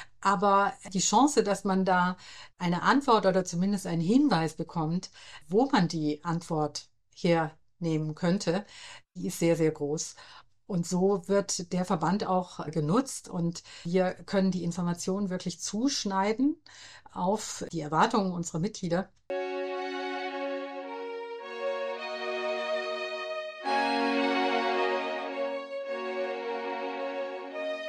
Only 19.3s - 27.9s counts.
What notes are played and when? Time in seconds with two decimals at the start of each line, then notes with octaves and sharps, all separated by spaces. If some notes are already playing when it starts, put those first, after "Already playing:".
Already playing: C#4 F#4 C#5
19.76 F#5
20.32 C#5
20.87 A#4
21.42 A#3 F#4 C#5
21.98 D#5
23.64 A#3 C#4 F#4 G#5
24.20 F#5
24.75 D#5
25.30 C#5
25.85 A#3 C#4 F#4 C#5
26.41 A#4
26.96 C#5
27.52 D#5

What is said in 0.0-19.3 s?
Aber die Chance, dass man da eine Antwort oder zumindest einen Hinweis bekommt, wo man die Antwort hernehmen könnte, die ist sehr, sehr groß. Und so wird der Verband auch genutzt und wir können die Informationen wirklich zuschneiden auf die Erwartungen unserer Mitglieder